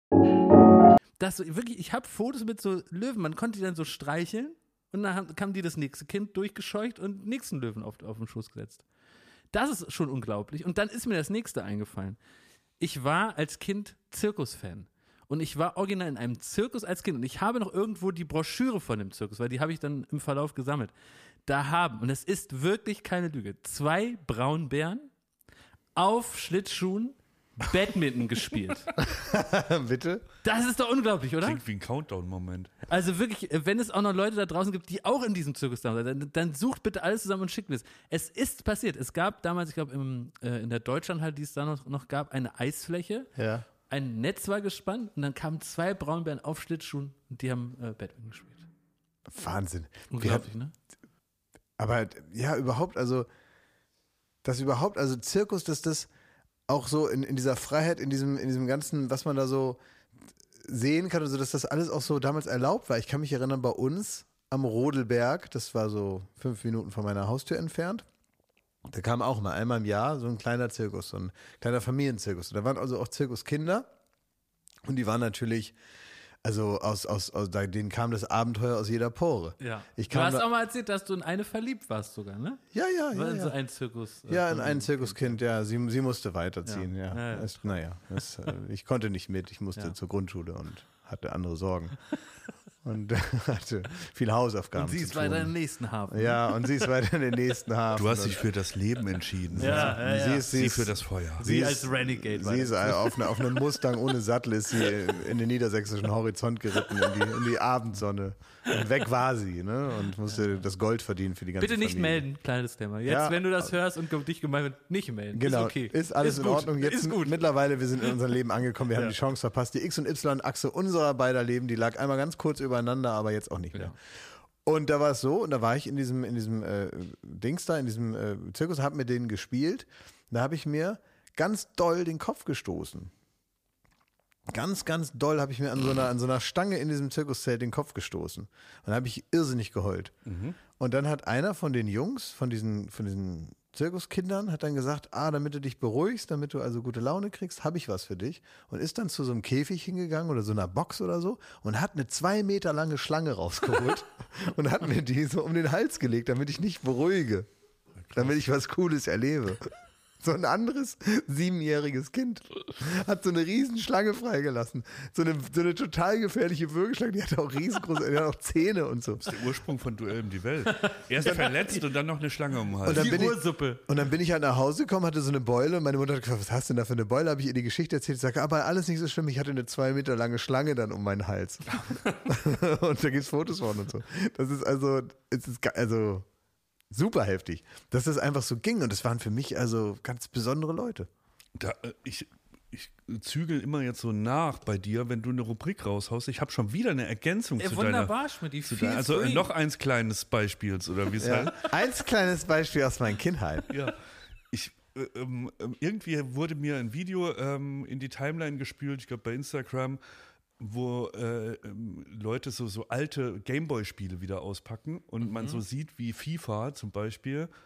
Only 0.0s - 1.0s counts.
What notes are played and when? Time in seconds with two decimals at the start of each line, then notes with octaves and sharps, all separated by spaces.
0.12 A2 F#3 A3 C#4 G#5
0.50 A2 F#3 A3 C#4 D#5
0.80 F5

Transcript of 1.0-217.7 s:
Das so, wirklich, ich habe Fotos mit so Löwen, man konnte die dann so streicheln und dann kam die das nächste Kind durchgescheucht und nächsten Löwen auf, auf den Schoß gesetzt. Das ist schon unglaublich. Und dann ist mir das nächste eingefallen. Ich war als Kind Zirkusfan. Und ich war original in einem Zirkus als Kind. Und ich habe noch irgendwo die Broschüre von dem Zirkus, weil die habe ich dann im Verlauf gesammelt. Da haben, und es ist wirklich keine Lüge, zwei Braunbären auf Schlittschuhen Badminton gespielt. Bitte? Das ist doch unglaublich, oder? Klingt wie ein Countdown-Moment. Also wirklich, wenn es auch noch Leute da draußen gibt, die auch in diesem Zirkus da sind, dann, dann sucht bitte alles zusammen und schickt mir es. Es ist passiert. Es gab damals, ich glaube, äh, in der Deutschlandhalle, die es da noch, noch gab, eine Eisfläche. Ja. Ein Netz war gespannt und dann kamen zwei Braunbären auf Schlittschuhen und die haben äh, Badminton gespielt. Wahnsinn. Unglaublich, hatten- ne? Aber ja, überhaupt, also, das überhaupt, also Zirkus, dass das auch so in, in dieser Freiheit, in diesem, in diesem ganzen, was man da so sehen kann, also dass das alles auch so damals erlaubt war. Ich kann mich erinnern, bei uns am Rodelberg, das war so fünf Minuten von meiner Haustür entfernt, da kam auch mal einmal im Jahr so ein kleiner Zirkus, so ein kleiner Familienzirkus. Und da waren also auch Zirkuskinder und die waren natürlich, also aus, aus, aus denen kam das Abenteuer aus jeder Pore. Ja. Ich du kam hast da, auch mal erzählt, dass du in eine verliebt warst sogar, ne? ja, ja, War ja, in ja. so ein Zirkus. äh, Ja, in ein Zirkuskind, ja. Sie, sie musste weiterziehen, Ja. ja. Ja, ja. Es, naja, es, äh, ich konnte nicht mit. Ich musste zur Grundschule und hatte andere Sorgen. und hatte viel Hausaufgaben. Und sie zu ist tun. weiter im nächsten Hafen. Ja, und sie ist weiter in den nächsten Hafen. Du hast dich für das Leben entschieden. Ja, ja, ja. Sie ist, sie Sie ist, für das Feuer. Sie ist- als Renegade. war Sie ist auf, eine, auf einem Mustang ohne Sattel ist sie in den niedersächsischen Horizont geritten, in die, in die Abendsonne. Und weg war sie, ne? Und musste das Gold verdienen für die ganze Bitte nicht Familie. melden, kleines Thema. Jetzt, Ja. wenn du das hörst und dich gemeint wird, nicht melden. Genau, Ist okay. ist alles in gut. Ordnung. Jetzt ist gut. mittlerweile, wir sind in unserem Leben angekommen, wir haben die Chance verpasst. Die X- und Y-Achse unserer beider Leben, die lag einmal ganz kurz übereinander, aber jetzt auch nicht mehr. Ja. Und da war es so, und da war ich in diesem, in diesem äh, Dings da, in diesem äh, Zirkus, hab mit denen gespielt. Da habe ich mir ganz doll den Kopf gestoßen. Ganz, ganz doll habe ich mir an so, einer, an so einer Stange in diesem Zirkuszelt den Kopf gestoßen. Und dann habe ich irrsinnig geheult. Und dann hat einer von den Jungs, von diesen, von diesen Zirkuskindern, hat dann gesagt, ah, damit du dich beruhigst, damit du also gute Laune kriegst, habe ich was für dich. Und ist dann zu so einem Käfig hingegangen oder so einer Box oder so und hat eine zwei Meter lange Schlange rausgeholt und hat mir die so um den Hals gelegt, damit ich nicht beruhige. Damit ich was Cooles erlebe. So ein anderes siebenjähriges Kind hat so eine Riesenschlange freigelassen. So eine, so eine total gefährliche Würgeschlange, die hat auch riesengroße, die hat auch Zähne und so. Der Ursprung von Duell um die Welt. Erst verletzt und dann noch eine Schlange um den Hals. Und dann, bin ich, und dann bin ich halt nach Hause gekommen, hatte so eine Beule und meine Mutter hat gesagt, was hast du denn da für eine Beule? Habe ich ihr die Geschichte erzählt. Ich sage, aber alles nicht so schlimm. Ich hatte eine zwei Meter lange Schlange dann um meinen Hals. und da gibt's Fotos von und so. Das ist also, es ist also super heftig, dass das einfach so ging. Und es waren für mich also ganz besondere Leute. Da, äh, ich, ich zügel immer jetzt so nach bei dir, wenn du eine Rubrik raushaust. Ich habe schon wieder eine Ergänzung Ja, zu wunderbar, deiner. Schmidt. Zu deiner also äh, noch eins kleines Beispiels oder wie es Ja. heißt. Eins kleines Beispiel aus meiner Kindheit. Ja. Ich, äh, ähm, ähm, irgendwie wurde mir ein Video ähm, in die Timeline gespült, ich glaube bei Instagram, wo äh, ähm, Leute so, so alte Gameboy-Spiele wieder auspacken und man so sieht, wie FIFA zum Beispiel